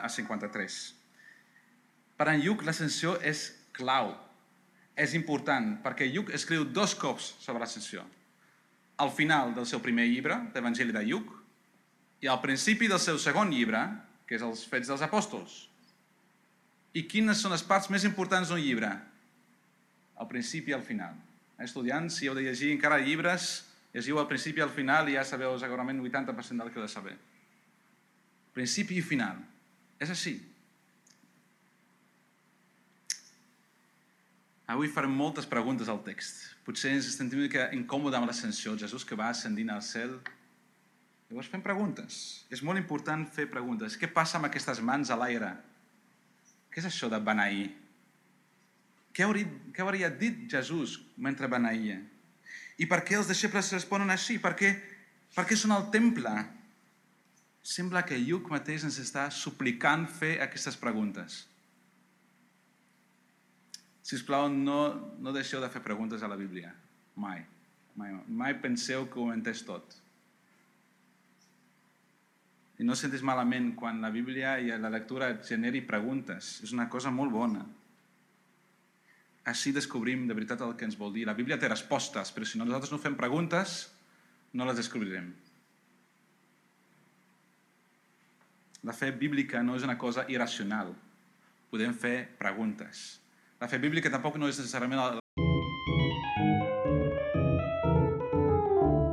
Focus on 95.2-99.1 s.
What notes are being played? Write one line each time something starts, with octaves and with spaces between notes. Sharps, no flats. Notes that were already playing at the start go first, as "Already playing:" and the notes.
E2 C#3 E3 C6
C6
D#2 C#3 E3 C#6
B5
A#5
G#5
G#2 D#3 F#5
C5
D#2 D3 C#5
C#5
C#5
D5
F2 C#3 E3 D#5
E5
E2 C#3 E3 A#4
A4
B4
F2 D3 A4
G#4
G4
F4
D2 D3 E4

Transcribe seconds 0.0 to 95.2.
a 53. Per en Lluc l'ascensió és clau, és important, perquè Lluc escriu dos cops sobre l'ascensió. Al final del seu primer llibre, l'Evangeli de Lluc, i al principi del seu segon llibre, que és els Fets dels Apòstols. I quines són les parts més importants d'un llibre? Al principi i al final. Estudiants, si heu de llegir encara llibres, llegiu al principi i al final i ja sabeu segurament 80% del que heu de saber. Principi i final. És així. Avui farem moltes preguntes al text. Potser ens sentim una mica incòmode amb l'ascensió. Jesús que va ascendint al cel. Llavors fem preguntes. És molt important fer preguntes. Què passa amb aquestes mans a l'aire? Què és això de beneir? Què hauria, què hauria dit Jesús mentre beneïa? I per què els deixebles responen així? Per què, per què són al temple? Sembla que Lluc mateix ens està suplicant fer aquestes preguntes. Si us plau, no, no deixeu de fer preguntes a la Bíblia. Mai. Mai, mai penseu que ho entès tot. I no sentis malament quan la Bíblia i la lectura generi preguntes. És una cosa molt bona. Així descobrim de veritat el que ens vol dir. La Bíblia té respostes, però si nosaltres no fem preguntes, no les descobrirem. La fe bíblica no és una cosa irracional. Podem fer preguntes. La fe bíblica tampoc no és necessàriament el